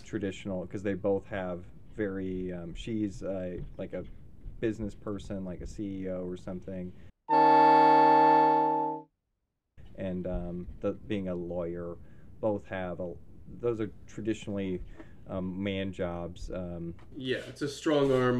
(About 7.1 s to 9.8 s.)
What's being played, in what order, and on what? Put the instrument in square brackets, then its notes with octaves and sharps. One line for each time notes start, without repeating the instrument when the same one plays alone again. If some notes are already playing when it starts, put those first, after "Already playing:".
[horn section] D#3 C#4 A5